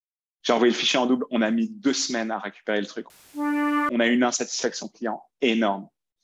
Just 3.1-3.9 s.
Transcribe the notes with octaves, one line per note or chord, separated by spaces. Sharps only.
D4